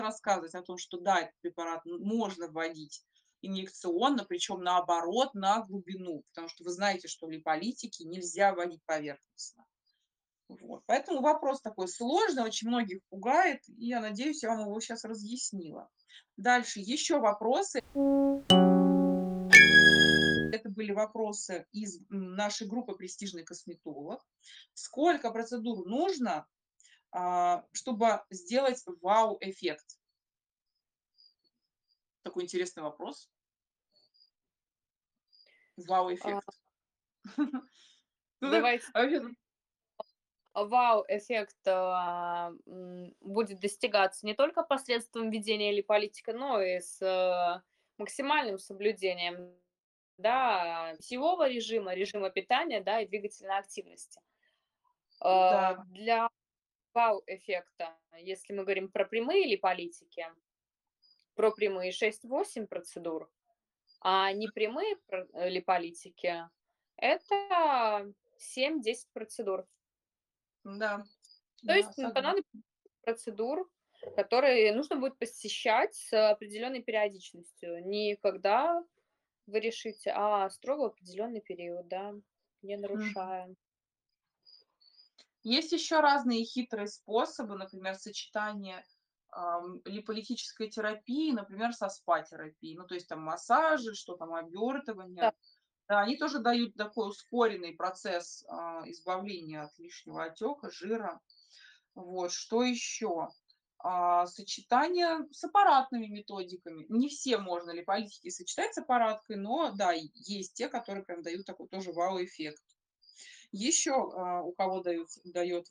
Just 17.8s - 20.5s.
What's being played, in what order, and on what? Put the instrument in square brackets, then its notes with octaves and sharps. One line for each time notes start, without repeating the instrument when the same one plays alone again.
[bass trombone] C#4
[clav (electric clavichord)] F#3 G4 F#5 [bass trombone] C#4 [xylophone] F#7
[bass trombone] D#2 [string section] G#6 [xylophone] A6 C#7 D7